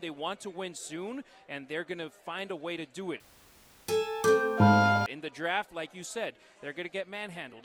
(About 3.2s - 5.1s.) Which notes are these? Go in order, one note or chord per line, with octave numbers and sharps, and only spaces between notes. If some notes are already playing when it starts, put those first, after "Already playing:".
A4 G#5 A5
A3 C4 D6 G6
G#2 F5 A5 B5 F6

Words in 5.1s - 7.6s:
In the draft, like you said, they're going to get manhandled.